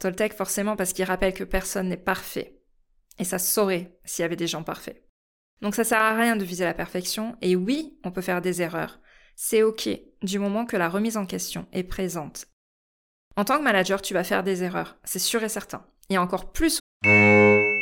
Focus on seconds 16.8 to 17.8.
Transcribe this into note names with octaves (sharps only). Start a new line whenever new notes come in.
G#2 C#7 E7